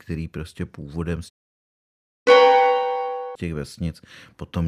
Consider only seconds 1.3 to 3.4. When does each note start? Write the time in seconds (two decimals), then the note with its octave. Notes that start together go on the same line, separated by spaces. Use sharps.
2.27 B4 C#5 G5 A#5